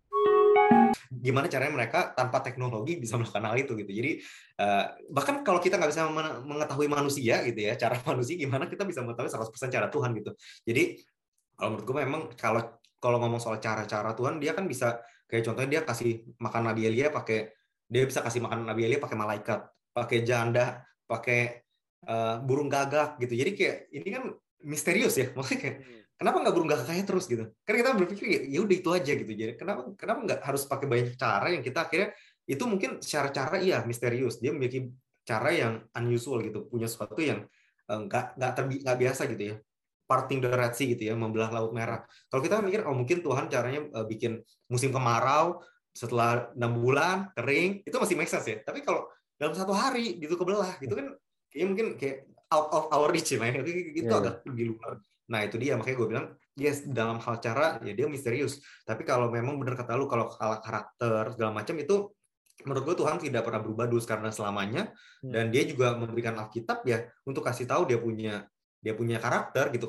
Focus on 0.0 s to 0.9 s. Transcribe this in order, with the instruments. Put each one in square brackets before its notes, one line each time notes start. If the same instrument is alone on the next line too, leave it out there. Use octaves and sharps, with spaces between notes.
[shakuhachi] G#4 [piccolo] C#6
[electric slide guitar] F#4
[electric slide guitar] F#5 [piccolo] G#5
[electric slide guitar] A#3 F#4 [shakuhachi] G5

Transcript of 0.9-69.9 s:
Gimana caranya mereka tanpa teknologi bisa melakukan hal itu gitu. Jadi uh, bahkan kalau kita nggak bisa mengetahui manusia gitu ya cara manusia gimana kita bisa mengetahui 100% cara Tuhan gitu. Jadi kalau menurut gue memang kalau kalau ngomong soal cara-cara Tuhan dia kan bisa kayak contohnya dia kasih makan Nabi Elia pakai dia bisa kasih makan Nabi Elia pakai malaikat pakai janda pakai uh, burung gagak gitu. Jadi kayak ini kan misterius ya. Maksudnya kayak hmm. Kenapa nggak burung gagaknya terus gitu? Kan kita berpikir ya, udah itu aja gitu. Jadi kenapa kenapa nggak harus pakai banyak cara yang kita akhirnya itu mungkin secara cara iya misterius. Dia memiliki cara yang unusual gitu. Punya sesuatu yang eh, nggak uh, nggak nggak biasa gitu ya. Parting the Red Sea gitu ya membelah laut merah. Kalau kita mikir oh mungkin Tuhan caranya uh, bikin musim kemarau setelah enam bulan kering itu masih make sense ya. Tapi kalau dalam satu hari gitu kebelah gitu kan kayaknya mungkin kayak out of our reach ya, itu, itu yeah. agak lebih luar. Nah itu dia makanya gue bilang yes dalam hal cara ya dia misterius. Tapi kalau memang benar kata lu kalau karakter segala macam itu menurut gue Tuhan tidak pernah berubah dulu karena selamanya hmm. dan dia juga memberikan Alkitab ya untuk kasih tahu dia punya dia punya karakter gitu